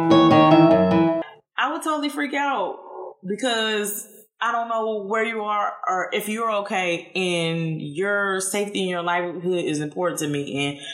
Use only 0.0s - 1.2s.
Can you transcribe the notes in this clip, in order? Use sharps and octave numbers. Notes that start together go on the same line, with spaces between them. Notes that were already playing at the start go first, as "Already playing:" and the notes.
Already playing: E3
D#2 C#5
D#3 C#5
E3 E5
F#2
E3